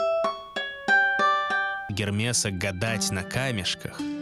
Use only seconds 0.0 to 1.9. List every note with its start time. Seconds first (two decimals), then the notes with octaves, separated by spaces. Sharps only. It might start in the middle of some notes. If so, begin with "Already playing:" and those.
Already playing: E5
0.24 C#6
0.56 C#5
0.88 G5
1.19 D5
1.50 G5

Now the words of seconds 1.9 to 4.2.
Гермеса гадать на камешках